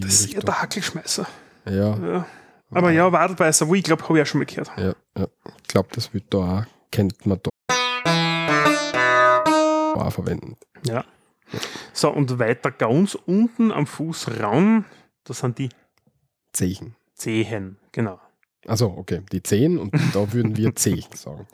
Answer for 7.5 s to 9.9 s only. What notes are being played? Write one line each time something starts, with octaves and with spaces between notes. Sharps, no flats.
B3
E3
D3
D4
B2
D#4